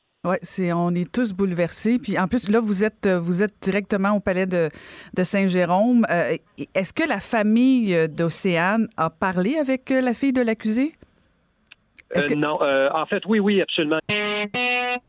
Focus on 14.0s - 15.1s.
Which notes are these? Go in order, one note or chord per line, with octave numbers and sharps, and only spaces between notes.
G#3
B3